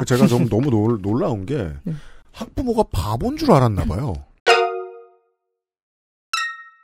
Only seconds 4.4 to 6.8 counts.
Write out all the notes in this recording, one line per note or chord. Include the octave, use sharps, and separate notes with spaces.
F#4 A#4 F5 D#6
E6 A#6